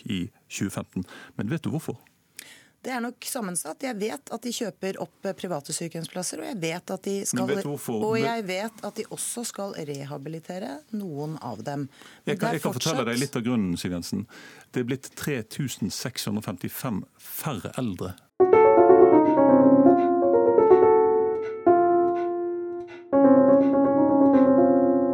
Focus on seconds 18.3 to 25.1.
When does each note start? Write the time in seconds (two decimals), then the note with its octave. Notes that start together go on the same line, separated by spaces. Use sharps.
18.40 F#4
18.53 A4
18.65 C#5
18.77 F4
18.89 F#4
19.01 F#4
19.12 D#4
19.25 D#4
19.37 C#4
19.49 C4
19.61 C#4
19.86 F4
20.22 C#5
20.33 A#4
20.46 A#4
20.58 A4
20.70 F#4
20.82 A4
21.66 F4
23.13 C#4
23.24 C4
23.37 C#4
23.48 C#4
23.60 C#4
23.73 C#4
23.85 C#4
23.97 D#4
24.09 C#4
24.21 C#4
24.33 C4
24.45 C#4
24.58 F4